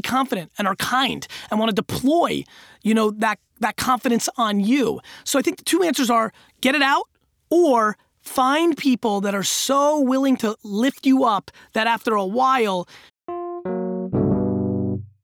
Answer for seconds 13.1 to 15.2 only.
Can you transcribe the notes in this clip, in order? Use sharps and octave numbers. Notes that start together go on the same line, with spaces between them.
F4
F#3 A#3
C2 G2 B2 D3 F#3 A3
G2 B2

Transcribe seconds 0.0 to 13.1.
confident and are kind and want to deploy, you know, that that confidence on you. So I think the two answers are get it out or Find people that are so willing to lift you up that after a while,